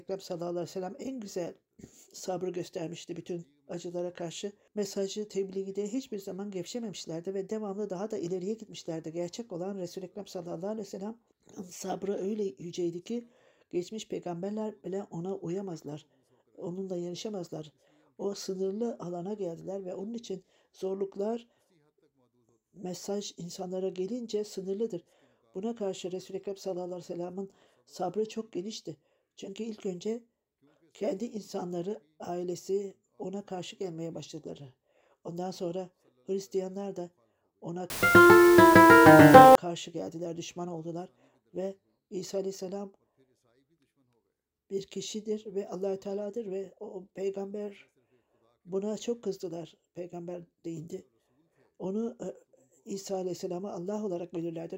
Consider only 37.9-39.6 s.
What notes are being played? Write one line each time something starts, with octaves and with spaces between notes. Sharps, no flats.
F5
F4
A4
E4
E4
A#4
D#3
D3
C4